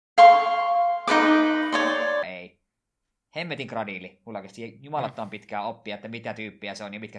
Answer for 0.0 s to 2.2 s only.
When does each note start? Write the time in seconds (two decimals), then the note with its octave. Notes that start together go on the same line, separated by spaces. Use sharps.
0.18 F5 C6 C#6
1.07 D#4 A#4 B4 D6
1.72 C#5 D5 C6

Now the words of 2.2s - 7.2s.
ei hemmetin gradiili. Mulla oikeasti jumalattaan pitkää oppia, että mitä tyyppiä se on ja mitkä